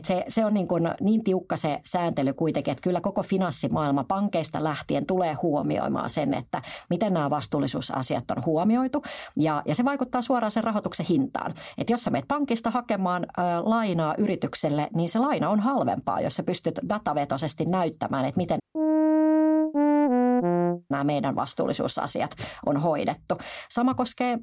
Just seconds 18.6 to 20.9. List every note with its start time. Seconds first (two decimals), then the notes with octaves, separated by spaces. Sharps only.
18.76 D#4
19.75 D4
20.08 B3
20.42 F3